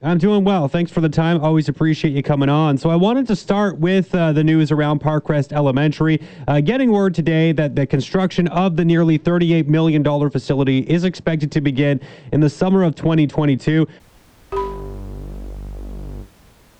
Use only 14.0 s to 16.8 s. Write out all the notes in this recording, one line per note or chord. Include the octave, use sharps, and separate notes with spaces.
G1 G4 B5